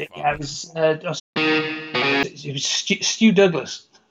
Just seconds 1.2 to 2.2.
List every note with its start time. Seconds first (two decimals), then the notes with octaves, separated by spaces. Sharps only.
1.37 D#3
1.95 B2
2.03 C#3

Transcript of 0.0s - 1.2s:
it, yeah, it was, uh, was